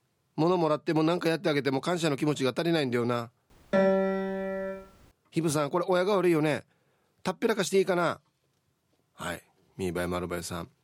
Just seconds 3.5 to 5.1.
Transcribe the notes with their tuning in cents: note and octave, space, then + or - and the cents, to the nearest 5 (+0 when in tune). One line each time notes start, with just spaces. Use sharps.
G3 -35